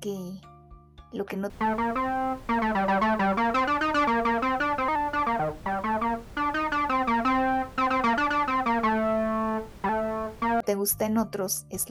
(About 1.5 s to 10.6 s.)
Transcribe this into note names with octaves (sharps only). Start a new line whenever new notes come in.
A3
A#3
C4
A#3
A3
G3
G3
A3
G3
A#3
C4
D4
D#4
D4
A#3
A#3
C4
D4
C4
D#4
D4
D4
A#3
D#3
G3
A3
A#3
D4
D#4
D4
C4
A#3
C4
C4
C4
A#3
D4
D4
C4
A#3
A3
G3
A3
A#3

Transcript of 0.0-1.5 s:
que lo que no